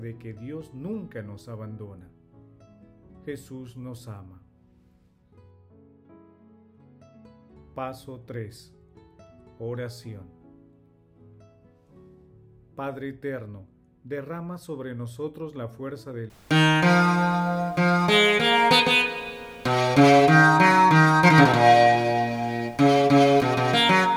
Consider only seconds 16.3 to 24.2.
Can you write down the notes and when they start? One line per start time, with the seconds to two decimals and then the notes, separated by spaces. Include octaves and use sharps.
16.51 D#3
16.82 F3
17.77 F3
18.08 G#3
18.40 A#3
18.71 B3
18.86 B3
19.65 B2
19.96 C#3
20.28 D#3
20.60 F#3
20.91 D#3
21.23 F3
21.30 D#3
21.38 C#3
21.45 B2
21.54 A#2
22.79 C#3
23.10 C#3
23.42 B2
23.57 B2
23.73 A#3
23.89 F#3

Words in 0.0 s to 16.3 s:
de que Dios nunca nos abandona. Jesús nos ama. Paso 3. Oración. Padre Eterno, derrama sobre nosotros la fuerza del